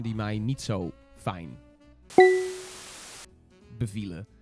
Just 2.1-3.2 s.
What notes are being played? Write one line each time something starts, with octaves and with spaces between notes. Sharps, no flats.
F#4 B6